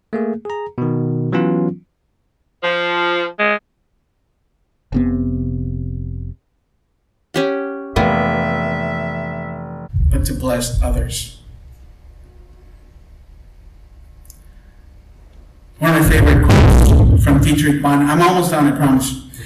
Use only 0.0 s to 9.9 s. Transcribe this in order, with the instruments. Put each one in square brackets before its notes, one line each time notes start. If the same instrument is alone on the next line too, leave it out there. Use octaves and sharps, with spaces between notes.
[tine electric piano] A3 A#3 G#4
G#4 A#5
B2 D#3
E3 F#3 B3 C#4 F4
[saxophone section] F3
[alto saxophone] G#3
[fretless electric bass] F1 C3 B3
[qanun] C#4 G4 F#5
[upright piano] F1 [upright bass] E3 [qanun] A#3 B3 [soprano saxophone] E5